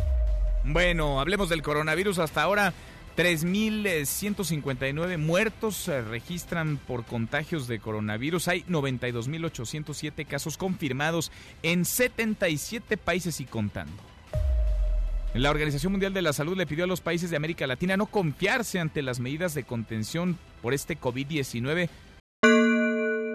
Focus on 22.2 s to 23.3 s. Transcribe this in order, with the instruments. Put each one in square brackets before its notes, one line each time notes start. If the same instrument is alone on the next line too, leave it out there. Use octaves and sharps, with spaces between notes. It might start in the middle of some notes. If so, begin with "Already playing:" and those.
[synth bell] A#3 A4 D#5 F#6 D7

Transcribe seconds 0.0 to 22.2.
Bueno, hablemos del coronavirus hasta ahora. 3.159 muertos se registran por contagios de coronavirus. Hay 92.807 casos confirmados en 77 países y contando. La Organización Mundial de la Salud le pidió a los países de América Latina no confiarse ante las medidas de contención por este COVID-19.